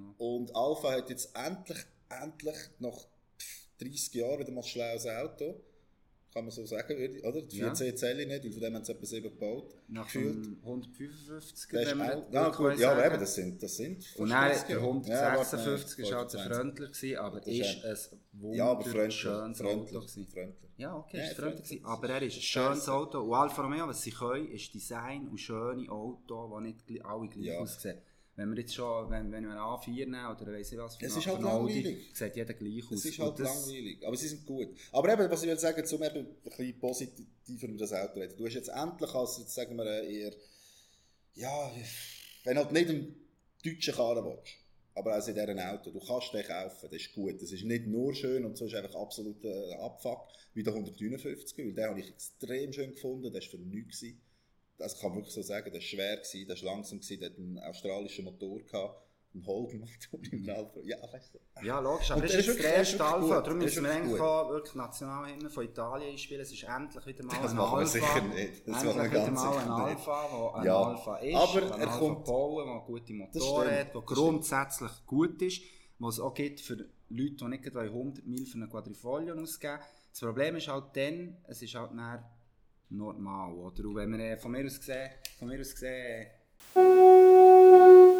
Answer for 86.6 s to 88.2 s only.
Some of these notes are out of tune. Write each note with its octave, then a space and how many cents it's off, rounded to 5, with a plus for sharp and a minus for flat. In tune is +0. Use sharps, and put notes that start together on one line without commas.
F#4 +5
F#4 -15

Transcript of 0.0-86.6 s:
Und Alpha hat jetzt endlich, endlich nach 30 Jahren wieder mal ein schlaues Auto. Kann man so sagen, würde oder? Die Ja. 14 zähle ich nicht, weil von dem haben sie etwa 7 gebaut. Nach gefühlt. dem 155 Das ist auch, ja, gut, ja, aber eben, das sind, das sind Und dann 30 der Jahre. 156 Ja, war halt nein, der Fröntler, gewesen, aber ist ein Ja, wunderschönes Auto. Fröntler, gewesen. Fröntler. Ja, okay, Ja, ist gewesen, das aber er ist ein schönes. Auto. Und Alfa Romeo, was sie können, ist Design und schöne Auto, die nicht alle gleich Ja. aussehen. Wenn wir jetzt schon, wenn, wenn wir einen A4 nehmen oder weiss ich was, für Es ist halt einen Audi, langweilig. sieht jeder gleich aus. Es ist halt langweilig, aber sie sind gut. Aber eben, was ich will sagen, zum eben ein bisschen positiver über das Auto reden. Du hast jetzt endlich als, jetzt sagen wir äh, eher, ja, wenn halt nicht einen deutschen Karren willst, aber auch in diesem Auto. Du kannst den kaufen, das ist gut. Das ist nicht nur schön und so ist einfach absoluter Abfuck wie der 159, weil den habe ich extrem schön gefunden, der war für nichts. gewesen. Das kann man wirklich so sagen, der war schwer, gewesen, der war langsam, gewesen, der hat einen australischen Motor gehabt, einen Holden-Motor im Alfa. Ja, weißt du. Ja, logisch, aber das ist ist erste Alpha. Darum müssen wir eigentlich wirklich Nationalhymne von Italien einspielen. Es ist endlich wieder mal Das ein machen wir Alpha. sicher nicht. Das endlich machen wir wieder mal ein. Alpha, der ein Ja. Alpha ist, Aber ein er Alpha kommt- bauen, der gute Das Motoren hat, der das grundsätzlich gut ist, was es auch gibt für Leute, die nicht gerade 100 Mil für einen Quadrifoglio ausgeben. Das Problem ist halt dann, es ist halt dann normal, oder? Und wenn wir äh, von mir aus gesehen, von mir aus gesehen,